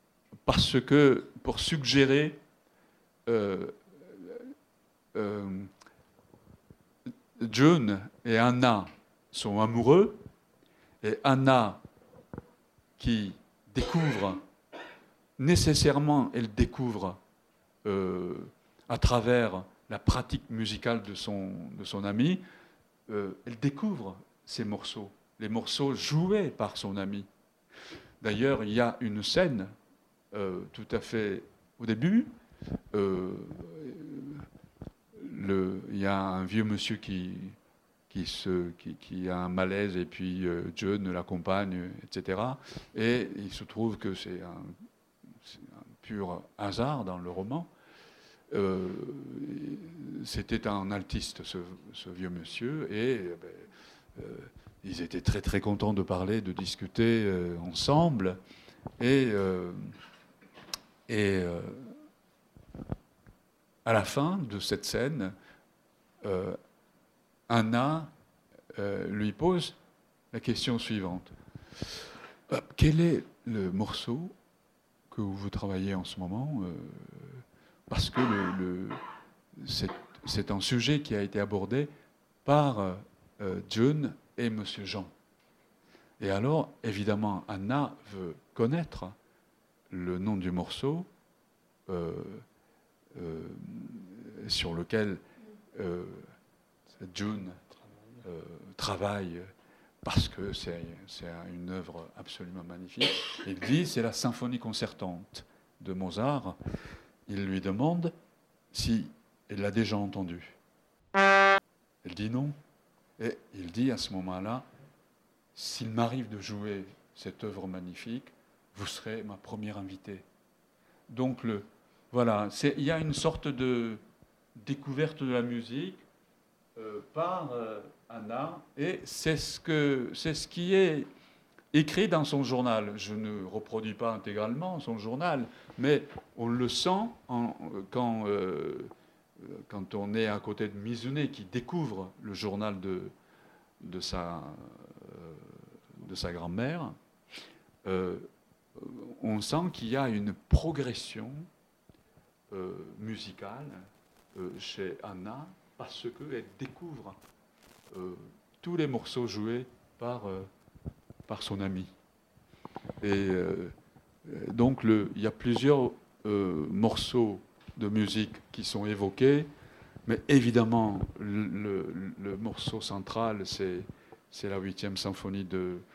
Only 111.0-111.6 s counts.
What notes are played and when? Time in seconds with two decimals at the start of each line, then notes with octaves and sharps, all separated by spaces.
111.15 G3